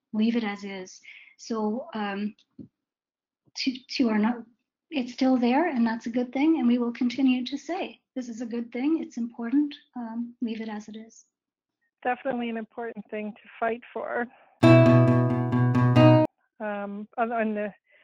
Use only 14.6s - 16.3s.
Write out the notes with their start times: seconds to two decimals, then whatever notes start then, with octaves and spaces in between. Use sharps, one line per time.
14.63 B2 E4
14.86 B2
15.08 B2
15.30 B2
15.52 B2
15.75 B2
15.96 B2 D#4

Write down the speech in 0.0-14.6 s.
Leave it as is. So um, to, to our, it's still there, and that's a good thing. And we will continue to say this is a good thing. It's important. Um, leave it as it is. Definitely an important thing to fight for.